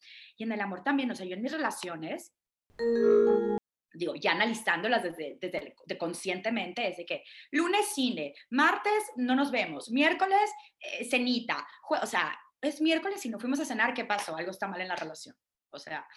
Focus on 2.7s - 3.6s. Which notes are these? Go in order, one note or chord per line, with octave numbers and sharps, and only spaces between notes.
A#3 A#4
G#4
F4
A#4
G#3 G#5